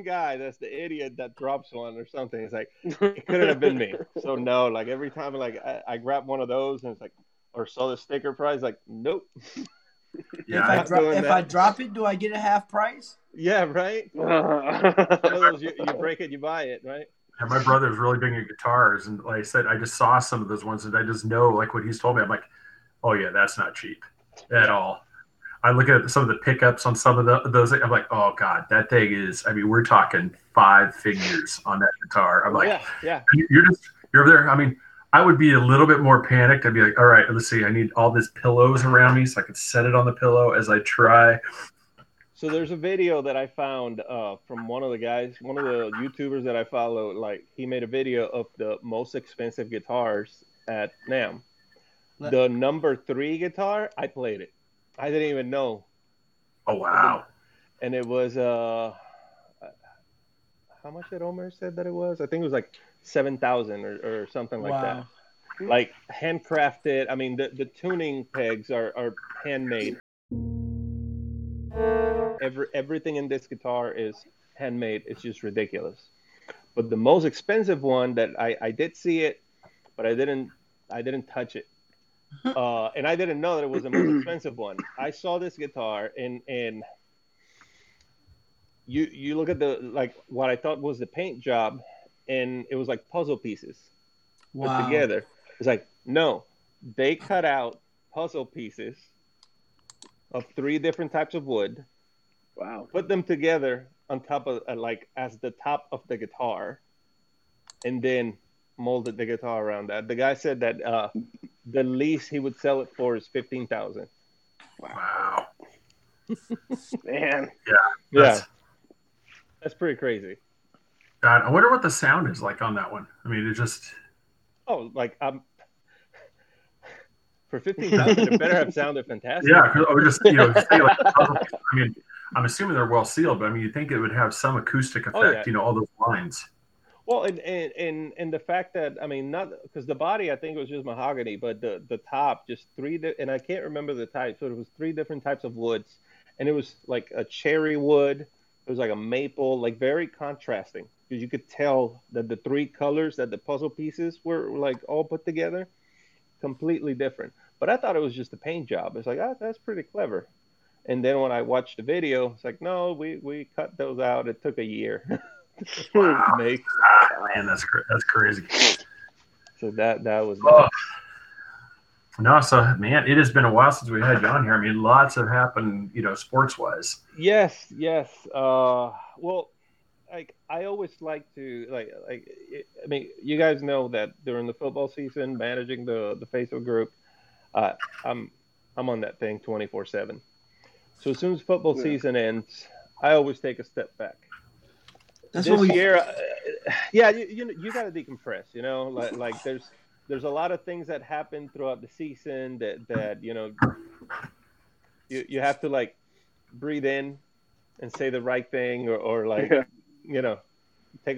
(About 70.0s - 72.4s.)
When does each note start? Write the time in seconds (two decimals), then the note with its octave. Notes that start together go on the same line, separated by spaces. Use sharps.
70.31 D2 A2 A#3
71.73 C#2 D#3 A3 A#3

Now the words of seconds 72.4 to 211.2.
Every everything in this guitar is handmade. It's just ridiculous. But the most expensive one that I, I did see it, but I didn't I didn't touch it. Uh, and I didn't know that it was the most expensive one. I saw this guitar and and you you look at the like what I thought was the paint job, and it was like puzzle pieces wow. put together. It's like no, they cut out puzzle pieces of three different types of wood. Wow. Put them together on top of uh, like as the top of the guitar, and then molded the guitar around that. The guy said that uh, the least he would sell it for is fifteen thousand. Wow. Man. Yeah. That's, yeah. That's pretty crazy. God, I wonder what the sound is like on that one. I mean, it just. Oh, like um, for fifteen thousand, it better have sounded fantastic. Yeah, I would just you know say like, I mean, I'm assuming they're well sealed, but I mean, you think it would have some acoustic effect, oh, yeah. you know, all those lines. Well, and, and and and the fact that I mean, not because the body I think was just mahogany, but the the top just three, di- and I can't remember the type, so it was three different types of woods, and it was like a cherry wood, it was like a maple, like very contrasting because you could tell that the three colors that the puzzle pieces were like all put together, completely different. But I thought it was just a paint job. It's like, oh, that's pretty clever. And then when I watched the video, it's like, no, we, we cut those out. It took a year wow. make. Ah, man, that's that's crazy. So that that was. Oh. No, so man, it has been a while since we had you on here. I mean, lots have happened, you know, sports wise. Yes, yes. Uh, well, like I always like to like like. I mean, you guys know that during the football season, managing the the Facebook group, uh, I'm I'm on that thing twenty four seven. So as soon as football yeah. season ends, I always take a step back. That's this year, uh, yeah, you you, you got to decompress. You know, like like there's there's a lot of things that happen throughout the season that that you know you you have to like breathe in and say the right thing or, or like yeah. You know take